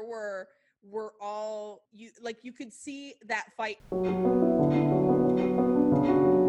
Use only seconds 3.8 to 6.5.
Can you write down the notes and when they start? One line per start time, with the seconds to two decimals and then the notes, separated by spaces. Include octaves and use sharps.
3.92 F#3
4.09 F#3
4.25 B3
4.42 E4
4.59 D3
4.75 E4
4.92 F#3
5.09 B3
5.25 F#3
5.41 F#3
5.58 B3
5.75 D4
5.92 C#3
6.08 F#4
6.24 F#3